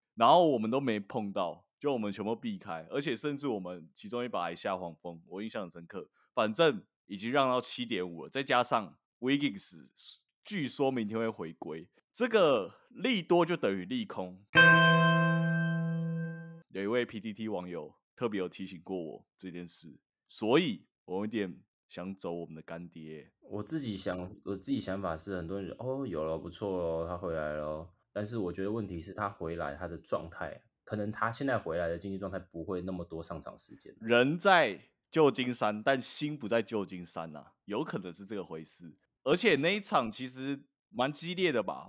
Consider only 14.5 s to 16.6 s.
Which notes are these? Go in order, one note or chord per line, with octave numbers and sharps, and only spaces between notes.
E3 C5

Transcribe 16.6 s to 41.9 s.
有一位 PTT 网友特别有提醒过我这件事，所以我有点想走我们的干爹。我自己想，我自己想法是，很多人哦有了不错哦，他回来了，但是我觉得问题是他回来他的状态。可能他现在回来的竞技状态不会那么多上场时间。人在旧金山，但心不在旧金山呐，有可能是这个回事。而且那一场其实蛮激烈的吧？